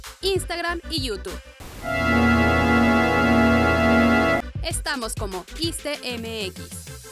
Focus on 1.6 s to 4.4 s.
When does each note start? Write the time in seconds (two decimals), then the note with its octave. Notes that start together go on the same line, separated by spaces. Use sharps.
1.83 E2 A#2 B3 C#4 E5 F5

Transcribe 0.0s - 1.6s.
Instagram y YouTube.